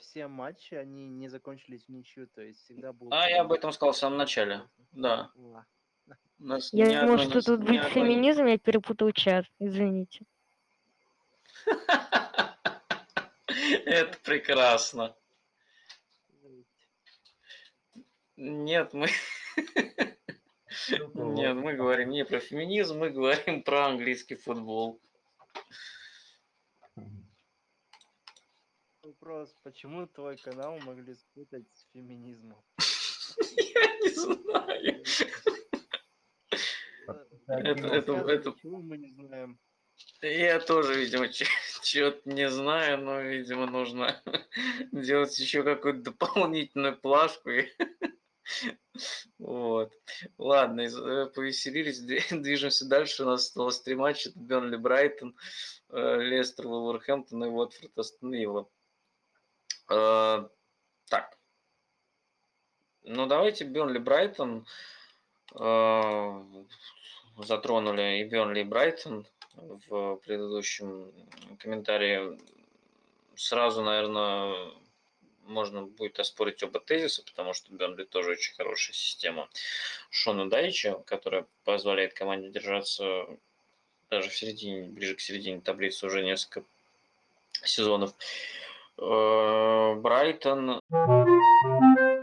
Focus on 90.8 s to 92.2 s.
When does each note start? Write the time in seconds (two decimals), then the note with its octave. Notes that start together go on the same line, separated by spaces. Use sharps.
90.92 E3
91.07 B2
91.25 F4
91.40 A#5
91.62 C3
91.79 C4
91.96 C5